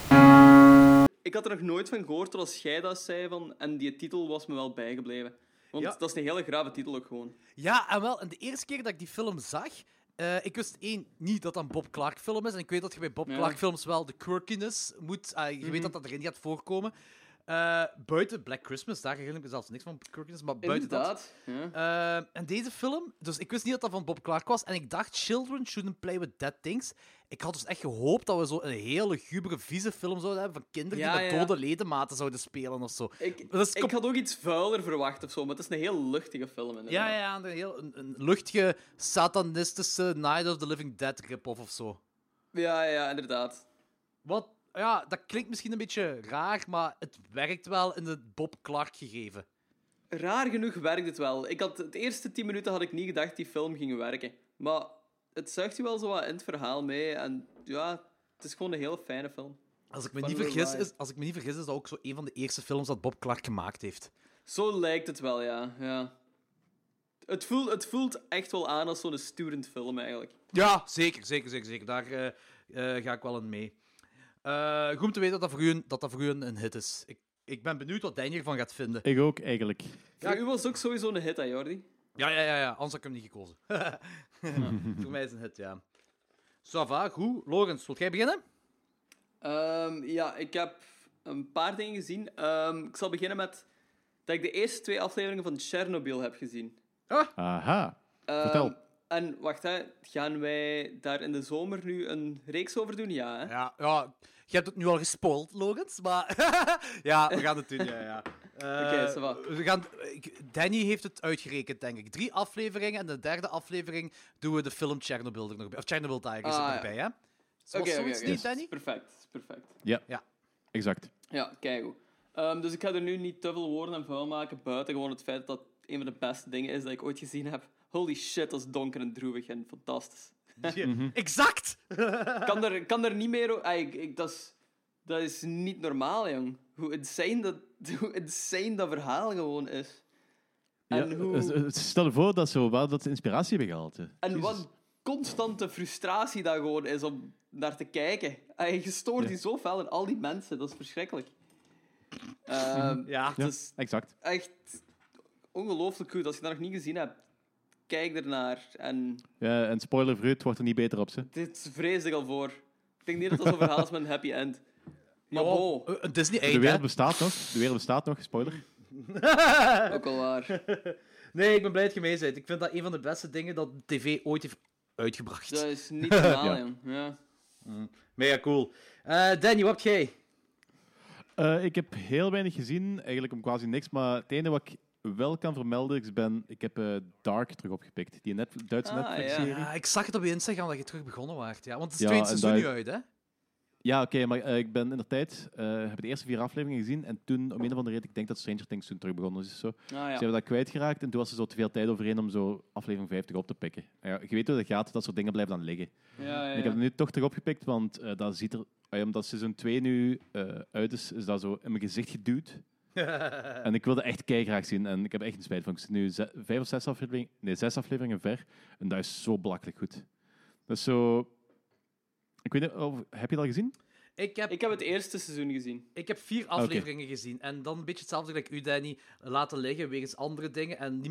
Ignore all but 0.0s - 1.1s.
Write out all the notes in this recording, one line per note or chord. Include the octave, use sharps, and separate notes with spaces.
C#3 C#4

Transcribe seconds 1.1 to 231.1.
ik had er nog nooit van gehoord tot als jij dat zei. Van, en die titel was me wel bijgebleven. Want Ja. dat is een hele grave titel ook gewoon. Ja, en wel, en de eerste keer dat ik die film zag, eh, ik wist één, niet dat dat een Bob Clark film is. En ik weet dat je bij Bob Ja. Clark films wel de quirkiness moet, ah, je weet dat dat erin gaat voorkomen. Eh, buiten Black Christmas, daar herinner ik me zelfs niks van Christmas, maar buiten dat... Inderdaad. Ja. Eh, en deze film, dus ik wist niet dat dat van Bob Clark was. En ik dacht, Children shouldn't play with dead things. Ik had dus echt gehoopt dat we zo een hele gubere, vieze film zouden hebben van kinderen Ja, die met ja, dode ledematen zouden spelen of zo. Ik, Dat had ook iets vuiler verwacht of zo, maar het is een heel luchtige film. Inderdaad. Ja, ja, een, heel, een, een luchtige, satanistische Night of the Living Dead rip-off of zo. ja, ja, inderdaad. Wat, ja, dat klinkt misschien een beetje raar, maar het werkt wel in het Bob Clark gegeven. Raar genoeg werkt het wel. Ik had, het eerste tien minuten had ik niet gedacht die film ging werken. Maar het zuigt je wel zo wat in het verhaal mee. En ja, het is gewoon een heel fijne film. Als ik me, niet vergis, is, als ik me niet vergis, is dat ook zo een van de eerste films dat Bob Clark gemaakt heeft. Zo lijkt het wel, ja. ja. Het, voelt, het voelt echt wel aan als zo'n student film, eigenlijk. Ja, zeker, zeker, zeker, zeker. Daar eh, eh, ga ik wel in mee. Eh, goed om te weten dat dat voor u, een, dat dat voor u een, een hit is. Ik, ik ben benieuwd wat Danny ervan gaat vinden. Ik ook, eigenlijk. Voor u was ook sowieso een hit, hè, Jordi? Ja, ja, ja, ja. anders had ik hem niet gekozen. voor mij is het een hit, ja. Sava, goed. Lorenz, wilt jij beginnen? Ehm, ja, ik heb een paar dingen gezien. Ehm, ik zal beginnen met dat ik de eerste twee afleveringen van Chernobyl heb gezien. Aha. Ehm, Vertel. En wacht, hè, gaan wij daar in de zomer nu een reeks over doen? Ja, hè? Ja, ja. Je hebt het nu al gespoild, Lorenz, maar... ja, we gaan het doen, ja, ja. Eh, Oké, ça va. we gaan... Danny heeft het uitgerekend, denk ik. Drie afleveringen en de derde aflevering doen we de film Chernobyl er nog bij. Of Chernobyl Tigers Ah, er nog ja. bij, hè? Oké, Danny? Perfect, perfect. Ja, Ja. exact. Ja, kijk goed. Ehm, dus ik ga er nu niet te veel woorden aan vuil maken, buiten gewoon het feit dat het een van de beste dingen is dat ik ooit gezien heb. Holy shit, dat is donker en droevig en fantastisch. Exact! kan er, kan er niet meer... Ah, ik, ik, dat, is, dat is niet normaal, jong. Hoe insane dat, hoe insane dat verhaal gewoon is. En, Ja, hoe, eh, Stel je voor dat ze wel dat ze inspiratie hebben gehaald. hè. en wat constante frustratie dat gewoon is om naar te kijken. Ah, je stoort die zo fel in al die mensen, dat is verschrikkelijk. Ehm, Ja. Het Ja, is exact. echt ongelooflijk goed. Als je dat nog niet gezien hebt, kijk ernaar. En Ja, en spoiler voor u, het wordt er niet beter op. Ze. dit vrees ik al voor. Ik denk niet dat dat zo'n verhaal is met een happy end. Maar Oh, een Disney De eind, hè? wereld bestaat nog. De wereld bestaat nog, spoiler. ook al waar. Nee, ik ben blij dat je mee bent. Ik vind dat een van de beste dingen dat de tv ooit heeft uitgebracht. Dat is niet normaal, Ja. Ja. Mega cool. Eh, Danny, wat heb jij? Eh, ik heb heel weinig gezien, eigenlijk om quasi niks. Maar het ene wat ik wel kan vermelden, is ben, ik heb eh, Dark terug opgepikt. Die net, Duitse Ah, Netflix-serie. ja. Ja, Ja, ik zag het op je Instagram dat je terug begonnen waart. Ja, want het is Ja, tweede seizoen dat- nu uit, hè? oké, maar eh, ik ben in de tijd, eh, heb de eerste vier afleveringen gezien. En toen, om een of andere reden, ik denk dat Stranger Things toen terug begonnen is. Zo. Ah, Ze ja. hebben dat kwijtgeraakt en toen was er zo te veel tijd overheen om zo aflevering 50 op te pikken. En ja, je weet hoe dat gaat, dat soort dingen blijven dan liggen. Ja, ja, ik heb ja. het nu toch terug opgepikt, want eh, dat ziet er, omdat seizoen 2 nu eh, uit is, is dat zo in mijn gezicht geduwd. en ik wilde echt graag zien en ik heb echt een spijt van. Ik zit nu vijf of zes afleveringen, nee, zes afleveringen ver en dat is zo belachelijk goed. Dat is zo... Ik weet niet, of, heb je dat gezien? Ik heb, Ik heb het eerste seizoen gezien. ik heb vier afleveringen gezien. En dan een beetje hetzelfde als u, Danny, laten liggen wegens andere dingen en niet